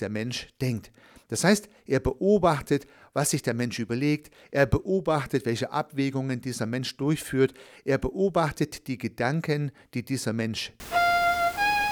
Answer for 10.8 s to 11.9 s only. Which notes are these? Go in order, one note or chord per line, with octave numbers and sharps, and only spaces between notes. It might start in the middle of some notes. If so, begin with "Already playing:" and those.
F5
G#5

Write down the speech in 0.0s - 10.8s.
der Mensch denkt. Das heißt, er beobachtet, was sich der Mensch überlegt, er beobachtet, welche Abwägungen dieser Mensch durchführt, er beobachtet die Gedanken, die dieser Mensch